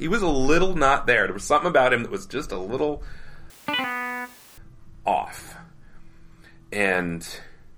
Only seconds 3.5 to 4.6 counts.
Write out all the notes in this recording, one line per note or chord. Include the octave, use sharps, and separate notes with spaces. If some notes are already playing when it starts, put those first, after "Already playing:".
D4
B4
C4
B3